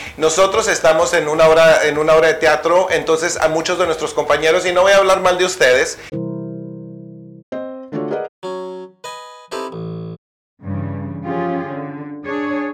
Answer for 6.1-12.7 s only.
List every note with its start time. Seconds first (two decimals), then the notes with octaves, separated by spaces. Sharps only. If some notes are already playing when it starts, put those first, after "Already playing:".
6.12 C3 E3 G3 E4 A#4 C5
7.52 C4 C5 D#5
7.92 D3 A3 D4 F4 F#4 C#5
8.11 G#4 A#4 B4 D5 D#5 F#5
8.43 F#3 C#4
9.04 B4 D#5 G#5
9.52 C4 D#4 E4 G4 A4 B4
9.72 A1
10.63 G2 C#3 E3 G3
11.25 F3 C#4 F4 G4 G#4
11.68 D3
12.24 D4 G#4 C#5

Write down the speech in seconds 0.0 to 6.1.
Nosotros estamos en una obra, en una obra de teatro, entonces a muchos de nuestros compañeros, y no voy a hablar mal de ustedes,